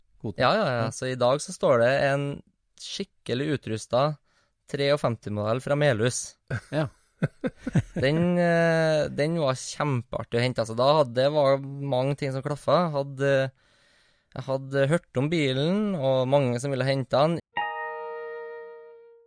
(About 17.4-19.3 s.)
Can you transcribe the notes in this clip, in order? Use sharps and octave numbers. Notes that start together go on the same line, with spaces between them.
A#4 D#5 G#5 A#5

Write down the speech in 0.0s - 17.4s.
Kvoten. Ja, ja, ja. Så i dag så står det en skikkelig utrusta 53-modell fra Melhus. Ja. Den, eh, den var kjempeartig å hente. Altså, da hadde det var mange ting som klaffa. Hadde, jeg hadde hørt om bilen, og mange som ville hente den.